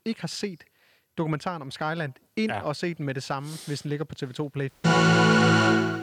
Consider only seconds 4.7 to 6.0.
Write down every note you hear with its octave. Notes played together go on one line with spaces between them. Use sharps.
A2 E3 F#4 F6 F#6